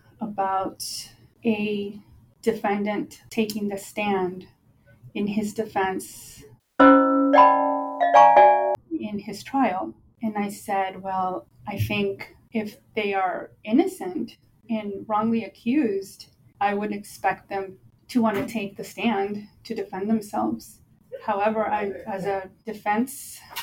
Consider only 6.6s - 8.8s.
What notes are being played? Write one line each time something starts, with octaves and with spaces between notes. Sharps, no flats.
C#4 E4 C5 D#5 B5 E6
D5 D#5 F#5 G5 A5 B5
D#5 F5
D5 F5 G#5 A#5 C#6
F#4 D5 E5 G#5